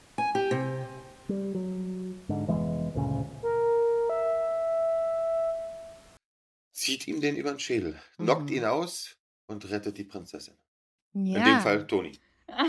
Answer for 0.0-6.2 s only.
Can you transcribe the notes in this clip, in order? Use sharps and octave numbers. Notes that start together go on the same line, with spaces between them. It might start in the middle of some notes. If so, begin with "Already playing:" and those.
G#5
G4
C3
G3
F#3
G#2 D3
F1 E3 G#3 B3
F#1 D2 A#2 C#3
A#4
E5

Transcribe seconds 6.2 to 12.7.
zieht ihm den über den Schädel, knockt Mhm. ihn aus und rettet die Prinzessin. Ja. In dem Fall Toni.